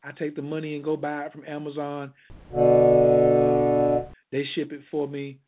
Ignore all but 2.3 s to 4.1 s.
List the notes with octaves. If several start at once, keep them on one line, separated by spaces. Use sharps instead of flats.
B2 D3